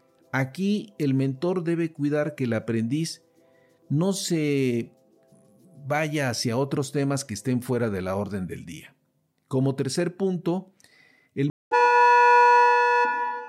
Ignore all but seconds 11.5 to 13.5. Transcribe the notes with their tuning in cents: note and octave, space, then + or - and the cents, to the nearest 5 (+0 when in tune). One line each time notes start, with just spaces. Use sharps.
B4 -35 A5 -30